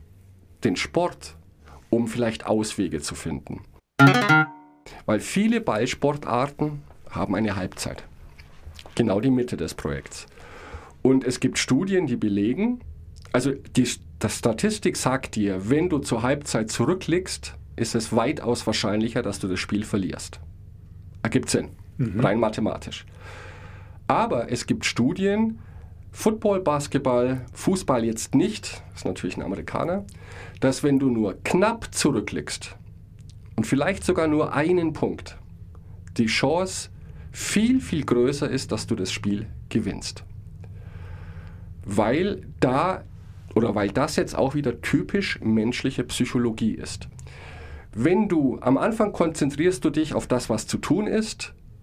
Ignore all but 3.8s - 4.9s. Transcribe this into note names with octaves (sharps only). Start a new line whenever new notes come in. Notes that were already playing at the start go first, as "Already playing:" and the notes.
C#3
F#3
B3
G#3
D#3